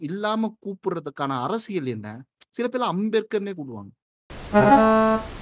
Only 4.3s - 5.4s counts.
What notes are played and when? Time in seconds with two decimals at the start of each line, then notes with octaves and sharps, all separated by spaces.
4.54 G#3
4.59 C3
4.65 G#3
4.70 C#4
4.75 A3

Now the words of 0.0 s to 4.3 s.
இல்லாம கூப்பிடுறதுக்கான அரசியல் என்ன? சில பேர்லாம் அம்பேத்கர்ன்னே கூப்பிடுவாங்க.